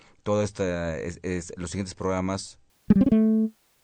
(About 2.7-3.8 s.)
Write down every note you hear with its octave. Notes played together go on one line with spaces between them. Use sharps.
G#3
G3
C4
C#4
A3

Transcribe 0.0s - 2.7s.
Todo esto es, los siguientes programas,